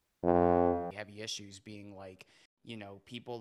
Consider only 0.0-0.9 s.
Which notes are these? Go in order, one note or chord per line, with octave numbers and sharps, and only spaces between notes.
F2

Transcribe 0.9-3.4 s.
heavy issues, being like, you know, people